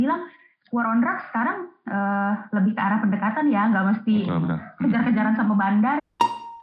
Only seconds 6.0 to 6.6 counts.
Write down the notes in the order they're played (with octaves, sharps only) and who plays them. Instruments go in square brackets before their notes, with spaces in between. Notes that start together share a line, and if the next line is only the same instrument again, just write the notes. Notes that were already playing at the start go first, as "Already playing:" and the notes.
[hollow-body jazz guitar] A#5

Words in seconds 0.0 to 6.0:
bilang, war on drugs sekarang uh, lebih ke arah pendekatan ya, nggak mesti kejar-kejaran sama bandar